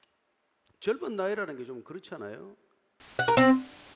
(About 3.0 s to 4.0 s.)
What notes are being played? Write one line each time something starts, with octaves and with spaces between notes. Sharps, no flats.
F#5
A#4
C4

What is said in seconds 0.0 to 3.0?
젊은 나이라는 게 좀 그렇잖아요.